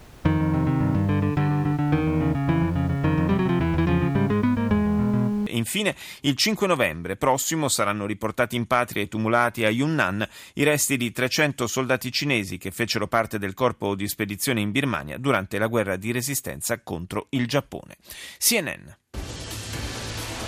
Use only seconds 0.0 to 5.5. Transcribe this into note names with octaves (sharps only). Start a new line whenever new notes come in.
F2 D#3
F2
C3
C3
G2
G2
D3
D3
G2 D3
G2
D3
D3
E2 D#3
E2
C#3
C#3
F2 E3
F2
C#3
C#3
F2 D#3
F2
C3 G3
F#3
C3 F3
E2 E3
E2 E3
C#3 F3
C#3
G#2 G3
G#2 G#3
G#2 B3
G#2 A#3
E2 G#3
E2
B2
B2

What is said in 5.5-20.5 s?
Infine, il 5 novembre prossimo saranno riportati in patria e tumulati a Yunnan i resti di 300 soldati cinesi che fecero parte del corpo di spedizione in Birmania durante la guerra di resistenza contro il Giappone. CNN